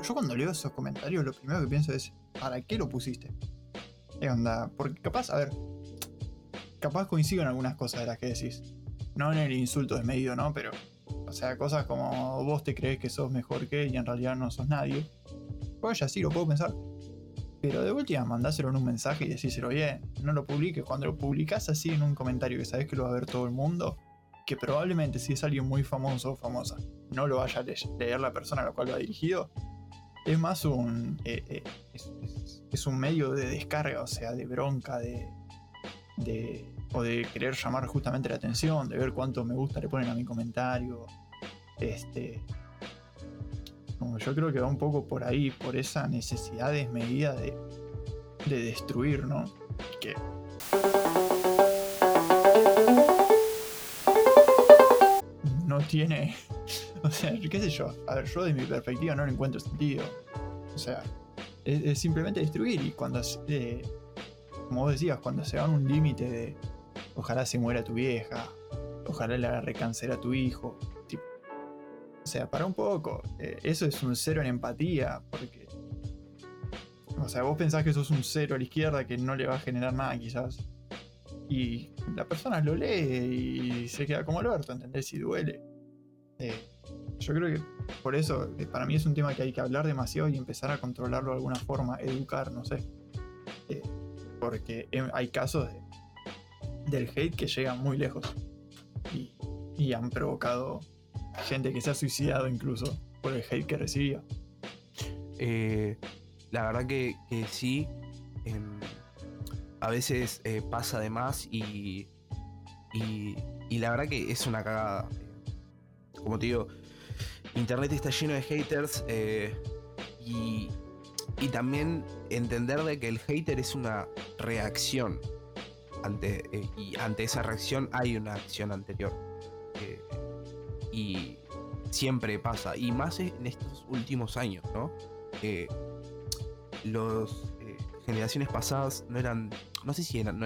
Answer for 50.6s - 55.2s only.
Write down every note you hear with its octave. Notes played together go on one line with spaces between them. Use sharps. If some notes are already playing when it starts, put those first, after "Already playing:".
G3
G3
G3
E3
F#3
F#3
F#3
G3
F#3
E3
F#3
G3
A3
G3
A3
B3
D4
F#4
G4
A4
G4
A4
C5
D5
C5
B4
D5
C5
B4
G4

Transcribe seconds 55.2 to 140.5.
no tiene. O sea, qué sé yo. A ver, yo de mi perspectiva no le encuentro sentido. O sea, es, simplemente destruir. Y cuando, eh, como vos decías, cuando se van un límite de ojalá se muera tu vieja, ojalá le haga cáncer a tu hijo. O sea, para un poco. eh, eso es un cero en empatía, porque. O sea, vos pensás que sos un cero a la izquierda que no le va a generar nada, quizás. Y la persona lo lee y se queda como el orto, ¿entendés? Y duele. Eh, yo creo que por eso, eh, para mí es un tema que hay que hablar demasiado y empezar a controlarlo de alguna forma, educar, no sé. Porque eh, hay casos de- del hate que llegan muy lejos y han provocado gente que se ha suicidado incluso por el hate que recibía. Eh, la verdad que, sí. em, a veces eh, pasa de más y, y. y la verdad que es una cagada. Como te digo, Internet está lleno de haters. eh, y. Y también entender de que el hater es una reacción. Ante, eh, y ante esa reacción hay una acción anterior. Y siempre pasa. Y más en estos últimos años, ¿no? eh, los eh, generaciones pasadas no eran, no sé si eran, no